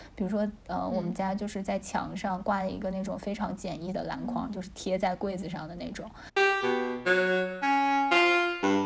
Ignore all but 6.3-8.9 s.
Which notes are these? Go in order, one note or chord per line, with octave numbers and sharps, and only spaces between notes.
G4
B2
F#3
C#4
F4
G2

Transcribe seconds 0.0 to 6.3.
比如说，呃，我们家就是在墙上挂了一个那种非常简易的篮筐，就是贴在柜子上的那种。